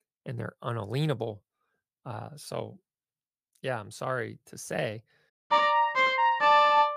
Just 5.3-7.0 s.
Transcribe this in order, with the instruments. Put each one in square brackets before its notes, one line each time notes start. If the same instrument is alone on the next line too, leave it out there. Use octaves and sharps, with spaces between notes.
[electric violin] D5 [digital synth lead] A#5
[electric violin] C5 [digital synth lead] C6
[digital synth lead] A#5
[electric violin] D5 [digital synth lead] A5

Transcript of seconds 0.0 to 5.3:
and they're unalienable uh, so, yeah, I'm sorry to say,